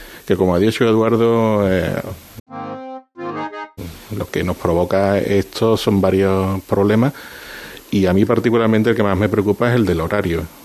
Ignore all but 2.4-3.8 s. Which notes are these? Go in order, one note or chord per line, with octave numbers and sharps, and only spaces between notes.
G#2 D#3 A#3 C4
G#2 D#3 A#3 C4 F4
D#4 G#4
D#4 G#4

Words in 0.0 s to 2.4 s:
que como ha dicho Eduardo, eh,